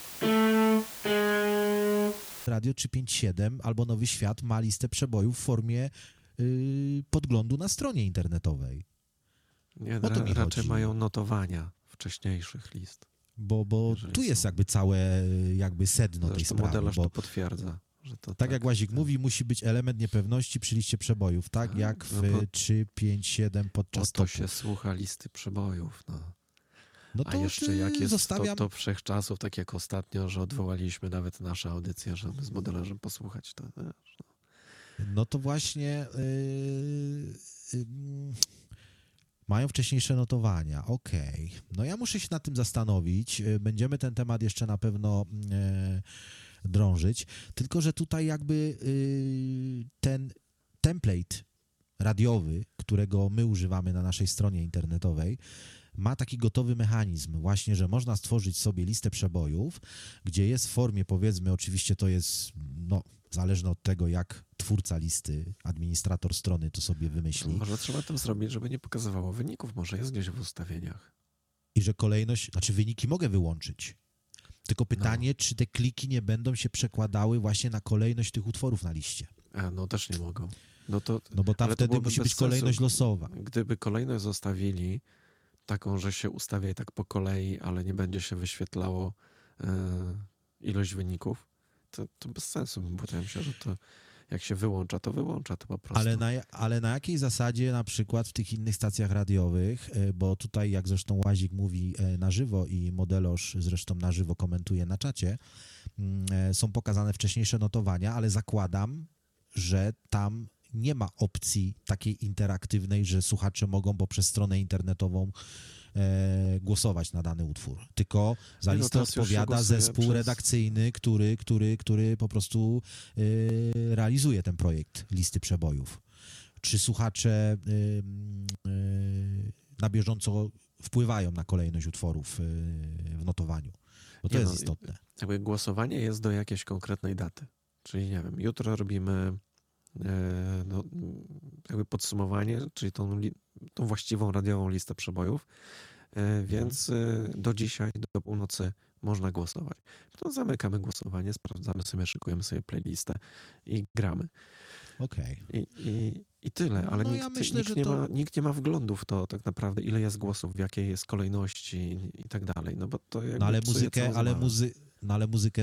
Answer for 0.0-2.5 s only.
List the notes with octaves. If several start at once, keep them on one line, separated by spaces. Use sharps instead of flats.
A3
G#3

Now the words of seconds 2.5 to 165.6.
Radio 357 albo Nowy Świat ma listę przebojów w formie y, podglądu na stronie internetowej. Nie, O to mi raczej chodzi. mają notowania wcześniejszych list. Bo, bo Jeżeli tu jest są. jakby całe jakby sedno tej Zresztą sprawy. modelarz Bo, to potwierdza, to tak jak Łazik mówi, musi być element niepewności przy liście przebojów, tak Tak, jak w no bo- 3, 5, 7 O podczas to topu. się słucha listy przebojów, no. No A to jeszcze jak jest zostawiam... to, to wszechczasów, tak jak ostatnio, że odwołaliśmy nawet nasze audycje, żeby z modelarzem posłuchać, to no. No to właśnie yy, yy, mają wcześniejsze notowania. Okej. No ja muszę się nad tym zastanowić. Yy, Będziemy ten temat jeszcze na pewno yy, drążyć. Tylko, że tutaj jakby yy, ten template radiowy, którego my używamy na naszej stronie internetowej, ma taki gotowy mechanizm, właśnie, że można stworzyć sobie listę przebojów, gdzie jest w formie, powiedzmy, oczywiście to jest, no, zależne od tego, jak twórca listy, administrator strony to sobie wymyśli, Może trzeba to zrobić, żeby nie pokazywało wyników, może jest gdzieś w ustawieniach. i że kolejność, znaczy wyniki mogę wyłączyć. Tylko No. pytanie, czy te kliki nie będą się przekładały właśnie na kolejność tych utworów na liście. A, no też nie mogą. No to No bo tam wtedy musi być kolejność sensu. losowa. gdyby kolejność zostawili taką, że się ustawia i tak po kolei, ale nie będzie się wyświetlało e, ilość wyników, to, to bez sensu bo ja myślę, że to jak się wyłącza, to wyłącza to po prostu. Ale na, ale na jakiej zasadzie na przykład w tych innych stacjach radiowych, e, bo tutaj jak zresztą Łazik mówi e, na żywo i modeloż zresztą na żywo komentuje na czacie, mm, e, są pokazane wcześniejsze notowania, ale zakładam, że tam nie ma opcji takiej interaktywnej, że słuchacze mogą poprzez stronę internetową głosować na dany utwór. Tylko za no, listę odpowiada zespół przez- redakcyjny, który, który, który po prostu e, realizuje ten projekt listy przebojów. Czy słuchacze y, na bieżąco wpływają na kolejność utworów w notowaniu? Bo to Nie jest no, istotne. Jakby głosowanie jest do jakiejś konkretnej daty. Czyli nie wiem, jutro robimy e, no, jakby podsumowanie, czyli tą, tą właściwą radiową listę przebojów, e, więc e, do dzisiaj, do północy można głosować. Potem zamykamy głosowanie, sprawdzamy sobie, szykujemy sobie playlistę i gramy. Okej. I, i, i tyle, ale No, nikt, ja myślę, nikt, nie to- ma, nikt nie ma wglądu w to tak naprawdę, ile jest głosów, w jakiej jest kolejności i, i tak dalej. No bo to jakby No ale muzykę, ale muzy, no ale muzykę